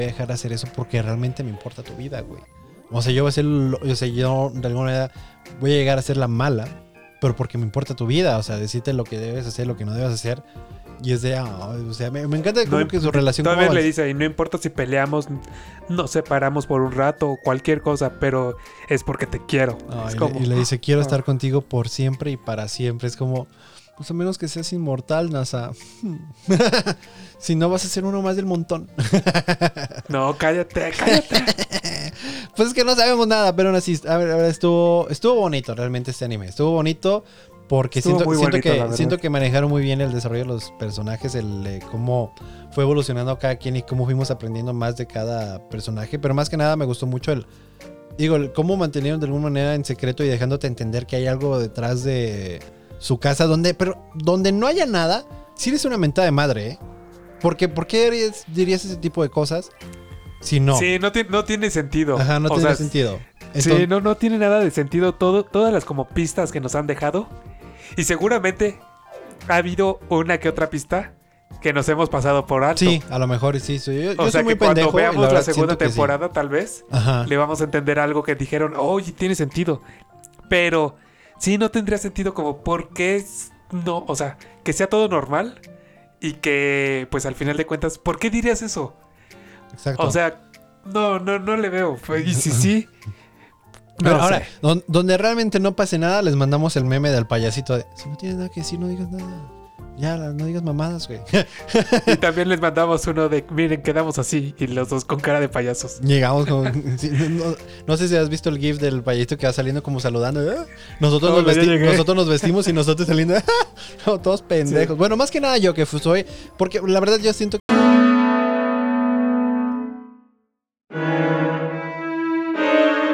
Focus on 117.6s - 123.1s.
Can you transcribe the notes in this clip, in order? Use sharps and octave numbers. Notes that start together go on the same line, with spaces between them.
A3 B3 C#4
D#3 E3 C#4 B4
E4
D4 D#4 A4 C5 C#5 D#5